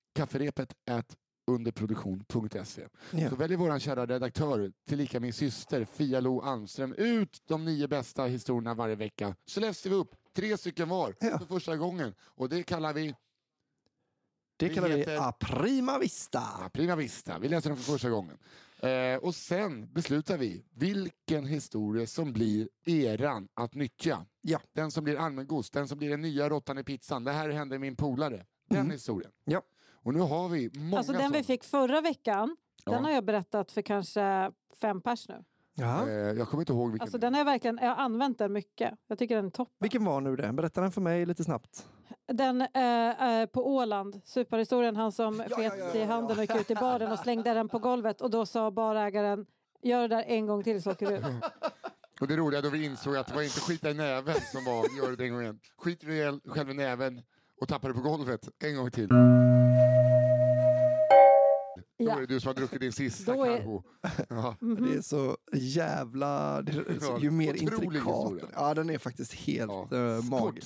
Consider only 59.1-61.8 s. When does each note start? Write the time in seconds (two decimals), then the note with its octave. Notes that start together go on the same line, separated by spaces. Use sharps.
59.11 B2 D#5
61.11 C#5 G5